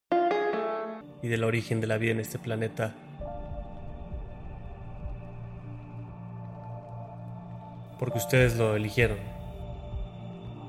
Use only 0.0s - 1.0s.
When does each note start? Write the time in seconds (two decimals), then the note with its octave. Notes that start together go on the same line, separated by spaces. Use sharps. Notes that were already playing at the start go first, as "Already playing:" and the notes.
0.12 F4
0.31 G#4
0.53 A3